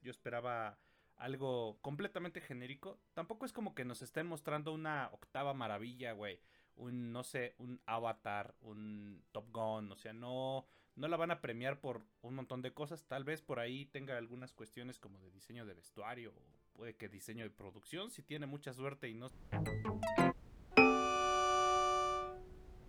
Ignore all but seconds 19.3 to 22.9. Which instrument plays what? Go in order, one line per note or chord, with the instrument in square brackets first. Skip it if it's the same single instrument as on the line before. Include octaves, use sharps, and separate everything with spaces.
[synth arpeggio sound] G#2 D#3 E3
G#1 A2 B6
G2 G#3 A3
E5 A#5
[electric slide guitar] C3 F3 F4 [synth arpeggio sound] B4 D#6 B6
[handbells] C4 A4 D7 [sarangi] F#4 [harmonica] D5 [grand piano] D#7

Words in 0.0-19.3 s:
Yo esperaba algo completamente genérico. Tampoco es como que nos estén mostrando una octava maravilla, güey un, no sé, un Avatar, un Top Gun, o sea, no, no la van a premiar por un montón de cosas, tal vez por ahí tenga algunas cuestiones como de diseño de vestuario, o puede que diseño de producción, si tiene mucha suerte y no